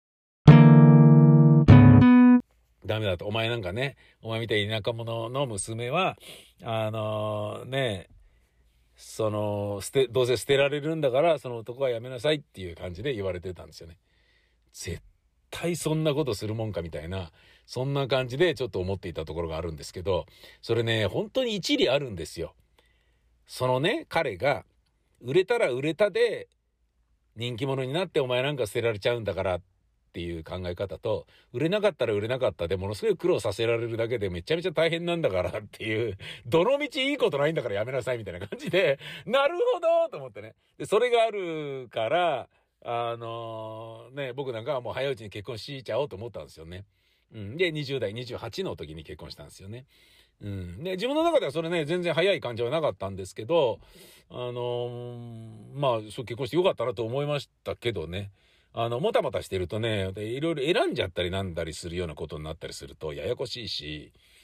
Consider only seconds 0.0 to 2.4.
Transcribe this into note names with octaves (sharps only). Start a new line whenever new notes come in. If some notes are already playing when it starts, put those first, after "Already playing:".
D3 E3 G3 A#3
D2 G#2 C#3 B3
B3